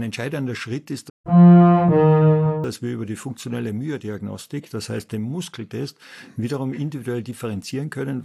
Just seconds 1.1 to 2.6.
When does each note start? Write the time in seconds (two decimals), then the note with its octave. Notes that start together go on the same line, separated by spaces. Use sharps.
1.29 F3
1.91 D#3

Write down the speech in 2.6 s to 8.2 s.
dass wir über die funktionelle Myodiagnostik, das heißt den Muskeltest, wiederum individuell differenzieren können,